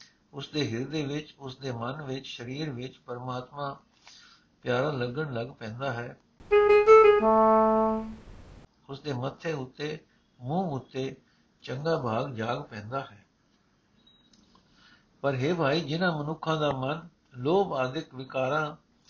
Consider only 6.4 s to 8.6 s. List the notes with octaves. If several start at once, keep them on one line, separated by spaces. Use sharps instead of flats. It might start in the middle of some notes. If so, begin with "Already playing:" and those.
G#4
G#4
A4
G#4
A3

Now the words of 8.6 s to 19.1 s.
ਉਸ ਦੇ ਮੱਥੇ ਉੱਤੇ, ਮੂੰਹ ਉੱਤੇ ਚੰਗਾ ਭਾਗ ਜਾਗ ਪੈਂਦਾ ਹੈ। ਪਰ ਹੈ ਭਾਈ, ਜਿਨ੍ਹਾਂ ਮਨੁੱਖਾਂ ਦਾ ਮਨ ਲੋਭ ਆਦਿਕ ਵਿਕਾਰਾਂ